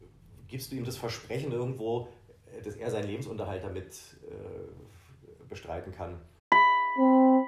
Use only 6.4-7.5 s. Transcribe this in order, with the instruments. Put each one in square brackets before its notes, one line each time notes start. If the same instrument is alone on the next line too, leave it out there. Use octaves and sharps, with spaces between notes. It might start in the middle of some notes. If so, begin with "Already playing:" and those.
[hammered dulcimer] B5
[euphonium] C4